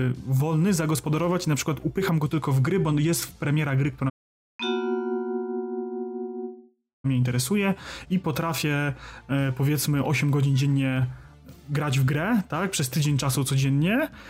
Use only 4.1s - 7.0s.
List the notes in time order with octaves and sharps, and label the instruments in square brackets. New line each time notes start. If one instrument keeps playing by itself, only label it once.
[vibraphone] A#3 B3 F4 F#4 F#5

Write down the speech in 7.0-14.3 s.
mnie interesuje i potrafię, e, powiedzmy, 8 godzin dziennie grać w grę, tak, przez tydzień czasu codziennie,